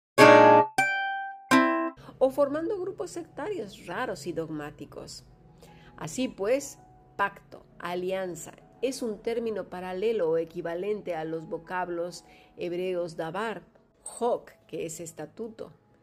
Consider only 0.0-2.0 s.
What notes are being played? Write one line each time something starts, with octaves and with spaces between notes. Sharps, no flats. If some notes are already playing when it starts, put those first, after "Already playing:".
A#2 G#3 D4 D#4 G#4 C#5
G5
C4 E4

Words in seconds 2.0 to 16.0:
o formando grupos sectarios raros y dogmáticos. Así pues, pacto, alianza, es un término paralelo o equivalente a los vocablos hebreos dabar, hok, que es estatuto,